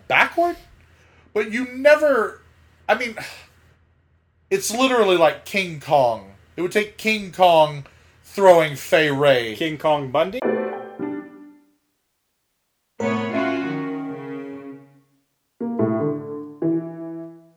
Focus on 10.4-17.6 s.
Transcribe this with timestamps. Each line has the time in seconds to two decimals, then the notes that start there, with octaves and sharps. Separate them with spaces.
10.42 A3 F#4 G4 B4 C5 D5
10.72 G5
10.99 G3 D4
13.00 A2 C3 B3 A#4 C#5
13.33 C#4 F4 F#4 E5
13.66 D#3
14.09 C#3
15.60 A#3
15.79 A2
16.00 D3
16.62 E3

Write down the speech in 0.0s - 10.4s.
backward, but you never. I mean, it's literally like King Kong. It would take King Kong throwing Fay Wray. King Kong Bundy.